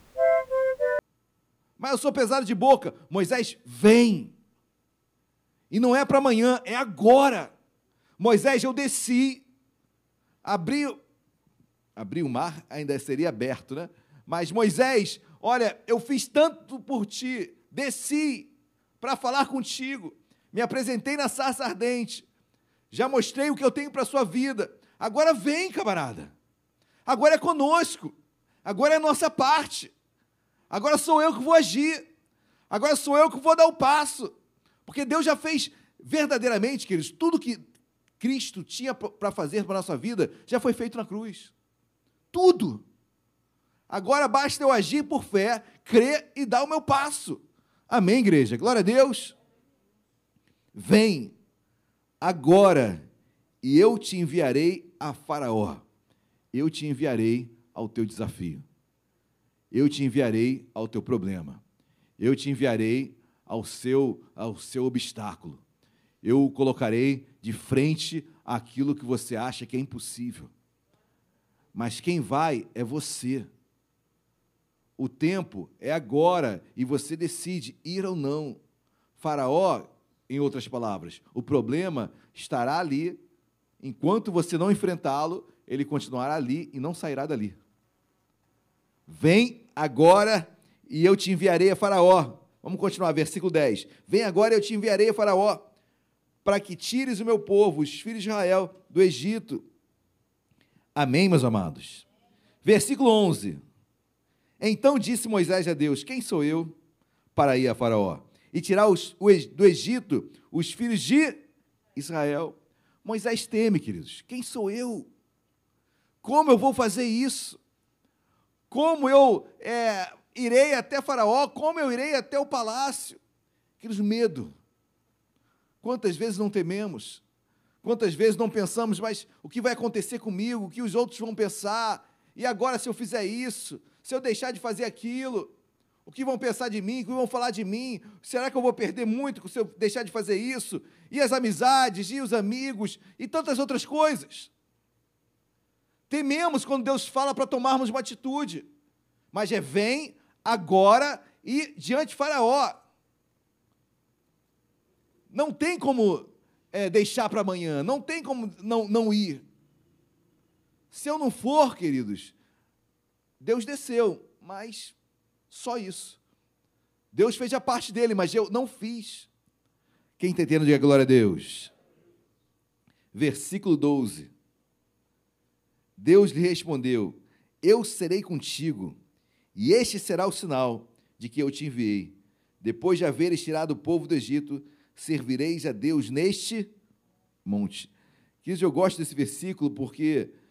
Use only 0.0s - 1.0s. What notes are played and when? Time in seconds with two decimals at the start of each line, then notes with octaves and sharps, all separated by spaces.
0.16 C5 E5
0.49 C5
0.79 B4 D5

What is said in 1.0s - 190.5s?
Mas eu sou pesado de boca. Moisés, vem. E não é para amanhã, é agora. Moisés, eu desci, abri, abri o mar, ainda seria aberto, né? Mas Moisés, olha, eu fiz tanto por ti, desci para falar contigo me apresentei na sarça ardente, já mostrei o que eu tenho para a sua vida. Agora vem, camarada. Agora é conosco. Agora é nossa parte. Agora sou eu que vou agir. Agora sou eu que vou dar o passo. Porque Deus já fez verdadeiramente, queridos, tudo que Cristo tinha para fazer para a nossa vida já foi feito na cruz. Tudo. Agora basta eu agir por fé, crer e dar o meu passo. Amém, igreja? Glória a Deus. Vem agora, e eu te enviarei a Faraó. Eu te enviarei ao teu desafio. Eu te enviarei ao teu problema. Eu te enviarei ao seu ao seu obstáculo. Eu o colocarei de frente àquilo que você acha que é impossível. Mas quem vai é você. O tempo é agora e você decide ir ou não. Faraó em outras palavras. O problema estará ali, enquanto você não enfrentá-lo, ele continuará ali e não sairá dali. Vem agora e eu te enviarei a Faraó. Vamos continuar, versículo 10. Vem agora e eu te enviarei a Faraó, para que tires o meu povo, os filhos de Israel, do Egito. Amém, meus amados? Versículo 11. Então disse Moisés a Deus: Quem sou eu para ir a Faraó e tirar os, do Egito os filhos de Israel? Moisés teme, queridos: Quem sou eu? Como eu vou fazer isso? Como eu é, irei até Faraó? Como eu irei até o palácio? Queridos, medo. Quantas vezes não tememos? Quantas vezes não pensamos, mas o que vai acontecer comigo? O que os outros vão pensar? E agora, se eu fizer isso? Se eu deixar de fazer aquilo? O que vão pensar de mim? O que vão falar de mim? Será que eu vou perder muito se eu deixar de fazer isso? E as amizades, e os amigos, e tantas outras coisas. Tememos quando Deus fala para tomarmos uma atitude. Mas é vem agora e diante de Faraó. Não tem como é, deixar para amanhã, não tem como não, não ir. Se eu não for, queridos, Deus desceu, mas só isso. Deus fez a parte dele, mas eu não fiz. Quem está entendendo, diga glória a Deus. Versículo 12. Deus lhe respondeu: Eu serei contigo, e este será o sinal de que eu te enviei. Depois de haveres tirado o povo do Egito, servireis a Deus neste monte. Queridos, eu gosto desse versículo porque